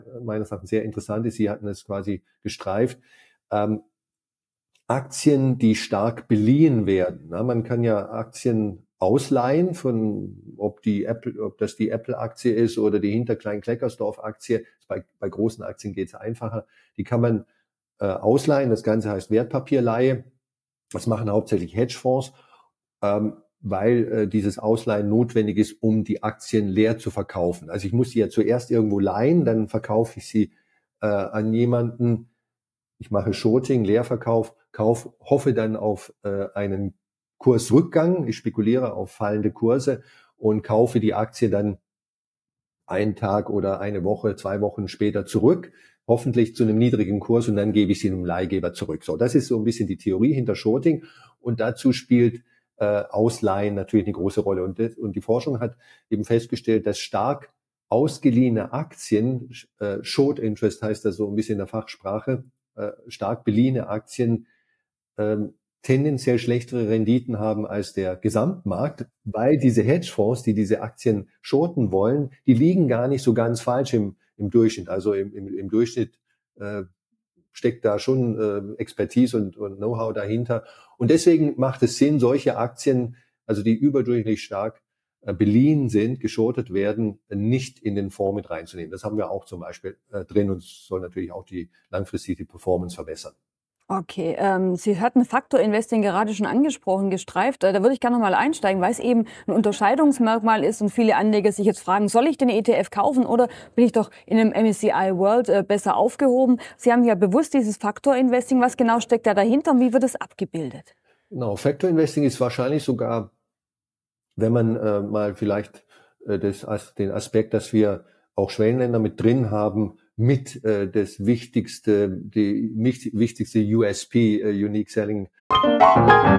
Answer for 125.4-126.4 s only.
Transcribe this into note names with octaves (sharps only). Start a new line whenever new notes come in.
C6 D#6 G7
A#3 D4
E5 F#5 G#5 A#5 C6 C#6
D2 A#2 F3
G#4 A#4 G5 C6 D#6 G#6
A1 E2 G2